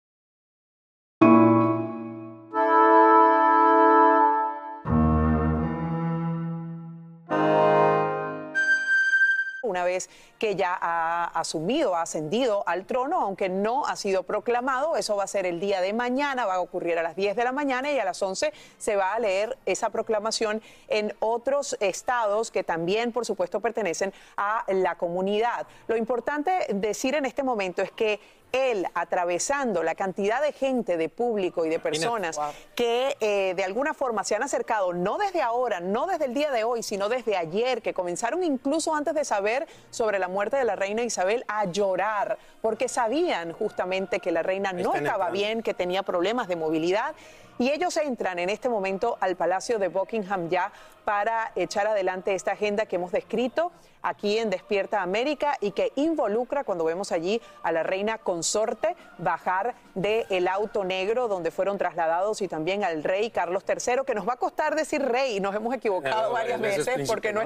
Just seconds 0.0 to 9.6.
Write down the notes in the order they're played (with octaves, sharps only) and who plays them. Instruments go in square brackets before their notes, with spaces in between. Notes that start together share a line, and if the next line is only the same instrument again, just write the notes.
[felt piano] A#2 E4 C#6 D#7
[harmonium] D4 E4 A4
[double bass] D#2
E3
[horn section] G#2 D#3 C4 D#4 F4
[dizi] G6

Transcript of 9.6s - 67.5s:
una vez que ya ha asumido, ha ascendido al trono, aunque no ha sido proclamado. Eso va a ser el día de mañana, va a ocurrir a las 10 de la mañana y a las 11 se va a leer esa proclamación en otros estados que también, por supuesto, pertenecen a la comunidad. Lo importante decir en este momento es que él atravesando la cantidad de gente, de público y de personas que eh, de alguna forma se han acercado, no desde ahora, no desde el día de hoy, sino desde ayer, que comenzaron incluso antes de saber sobre la muerte de la reina Isabel a llorar, porque sabían justamente que la reina no estaba bien, que tenía problemas de movilidad. Y ellos entran en este momento al Palacio de Buckingham ya para echar adelante esta agenda que hemos descrito aquí en Despierta América y que involucra, cuando vemos allí a la reina consorte, bajar del auto negro donde fueron trasladados y también al rey Carlos III, que nos va a costar decir rey, nos hemos equivocado varias veces porque no, ¿no?